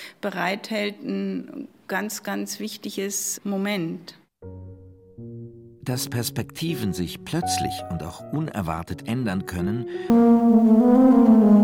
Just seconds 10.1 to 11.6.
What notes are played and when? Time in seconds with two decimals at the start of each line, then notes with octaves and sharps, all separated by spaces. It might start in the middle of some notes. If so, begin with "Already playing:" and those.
Already playing: A#3
10.49 A3
10.59 A#3
10.64 A3
10.80 B3
10.95 C4
11.12 A#3
11.26 A3
11.42 G#3